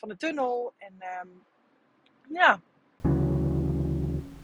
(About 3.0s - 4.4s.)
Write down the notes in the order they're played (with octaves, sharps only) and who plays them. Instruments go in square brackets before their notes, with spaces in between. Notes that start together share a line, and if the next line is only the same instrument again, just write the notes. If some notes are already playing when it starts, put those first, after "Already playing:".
[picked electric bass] D2 C#3 E3 F#3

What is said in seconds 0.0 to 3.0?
van de tunnel. En ehm, ja,